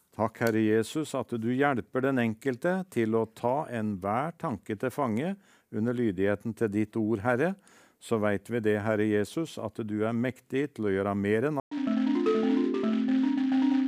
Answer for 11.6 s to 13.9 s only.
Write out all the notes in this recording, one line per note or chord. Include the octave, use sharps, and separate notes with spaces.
D4
C4
A3
C4
D4
F4
A4
A3
C4
D4
F4
G4
G4
A3
C4
C4
D4
C4
C4
D4
C4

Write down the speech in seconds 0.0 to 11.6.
Takk, Herre Jesus, at du hjelper den enkelte til å ta enhver tanke til fange under lydigheten til ditt ord, Herre. Så veit vi det, Herre Jesus, at du er mektig til å gjøre mer enn